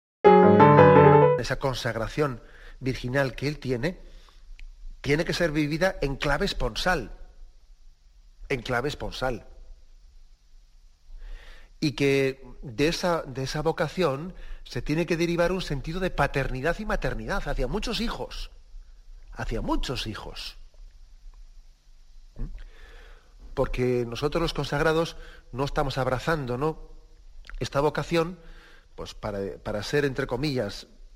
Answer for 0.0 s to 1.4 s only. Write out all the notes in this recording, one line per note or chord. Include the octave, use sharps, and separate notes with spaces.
F#3 G#4
G#2
D3 A4
F#2 B4
D3 A4
G#4
A4
B4